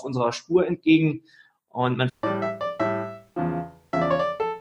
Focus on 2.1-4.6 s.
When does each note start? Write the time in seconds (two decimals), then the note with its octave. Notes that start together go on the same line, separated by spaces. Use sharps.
2.23 A2 D5
2.26 G3
2.42 E5
2.61 D5
2.79 A2 G3 E5
3.36 E2 C#3 F3
3.93 E2 C#3 F3 E5
4.01 D5
4.10 C#5
4.19 D5
4.40 A4